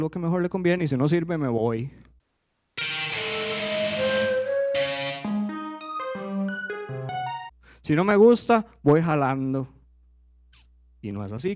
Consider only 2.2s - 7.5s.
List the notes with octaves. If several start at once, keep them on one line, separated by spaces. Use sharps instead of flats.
A#4 G5
A2 G#3 A4
D#5
C5
C#5
C#3
G#3
D#4
D#6
C5
G3
F#6
G#4
C3
F#5
A#5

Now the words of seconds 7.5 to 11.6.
Si no me gusta, voy jalando. Y no es así.